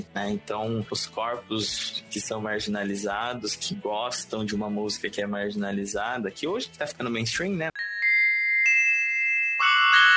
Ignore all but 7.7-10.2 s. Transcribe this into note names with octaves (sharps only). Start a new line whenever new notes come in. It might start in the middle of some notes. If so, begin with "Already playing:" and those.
G#6 A#6
C7
E7
C#6 D6 E6 F#6 C#7 F#7
D#6 F#6 G#6 A#6 F#7 G7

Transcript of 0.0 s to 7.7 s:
né? Então, os corpos que são marginalizados, que gostam de uma música que é marginalizada, que hoje está ficando mainstream, né?